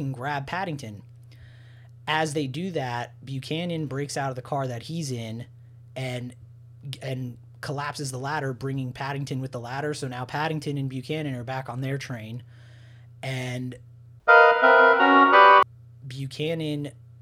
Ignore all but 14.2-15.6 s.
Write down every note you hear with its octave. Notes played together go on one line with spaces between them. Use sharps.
A#4 B4 D#5 F5
C4 A#4 B4 E5
C#4 F#4 A#5
G4 B4 D5 B5 C#6 D#6